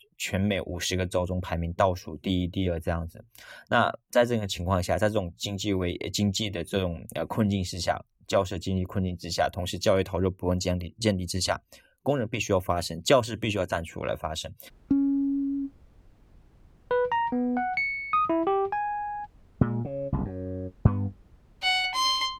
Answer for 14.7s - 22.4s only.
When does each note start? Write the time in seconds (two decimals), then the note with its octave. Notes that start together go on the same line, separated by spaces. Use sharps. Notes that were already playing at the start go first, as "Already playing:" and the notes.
14.91 C#4
16.91 B4
17.12 A#5
17.32 B3
17.57 F#5
17.77 C#7
18.13 D#6
18.29 E4
18.47 G4
18.72 G#5
19.61 A#2 G#3
19.85 C#3
20.12 F#1 C2
20.25 F#2
20.85 G2 B3
21.63 F#5
21.94 C6